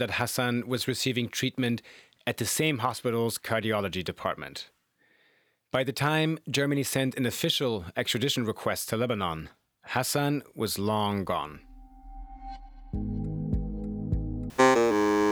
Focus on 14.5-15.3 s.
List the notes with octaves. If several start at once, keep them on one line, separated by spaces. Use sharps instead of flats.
C3
A#2
G#2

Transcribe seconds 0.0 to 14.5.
that Hassan was receiving treatment at the same hospital's cardiology department. By the time Germany sent an official extradition request to Lebanon, Hassan was long gone.